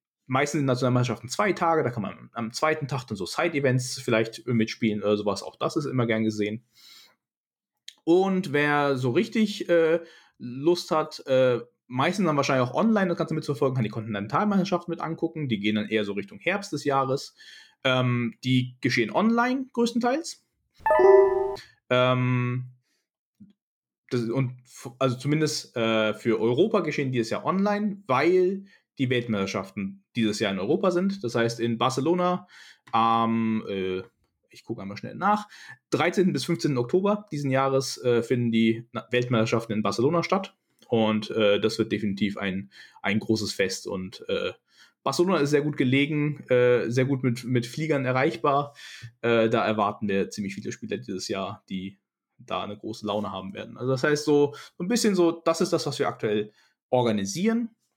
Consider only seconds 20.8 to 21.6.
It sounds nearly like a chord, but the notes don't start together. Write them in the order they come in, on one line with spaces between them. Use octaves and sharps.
A5 D#5 B5 F#4 G4